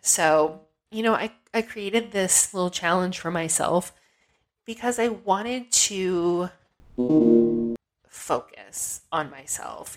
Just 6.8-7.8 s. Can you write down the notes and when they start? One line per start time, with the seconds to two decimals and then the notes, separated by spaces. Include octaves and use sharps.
6.98 B2
7.09 D#3
7.20 A#2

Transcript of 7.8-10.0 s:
focus on myself.